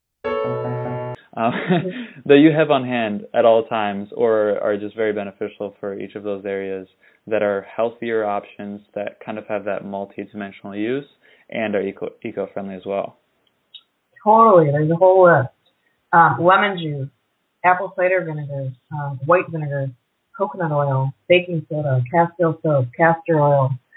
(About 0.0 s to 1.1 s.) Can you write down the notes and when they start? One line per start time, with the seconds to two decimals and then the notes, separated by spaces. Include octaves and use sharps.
0.24 B3 A4 C#5
0.44 B2
0.64 B2
0.85 B2